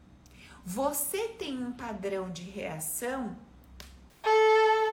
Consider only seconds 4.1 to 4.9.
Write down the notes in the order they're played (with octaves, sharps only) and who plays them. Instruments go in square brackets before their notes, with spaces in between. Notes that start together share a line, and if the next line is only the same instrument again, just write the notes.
[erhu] A4